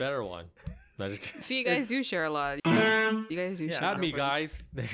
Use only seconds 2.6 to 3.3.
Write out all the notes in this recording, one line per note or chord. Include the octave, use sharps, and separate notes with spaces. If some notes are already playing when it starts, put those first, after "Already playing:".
E3
A#2
A3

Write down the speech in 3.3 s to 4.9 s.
You guys do share. Not me, girlfriends. guys.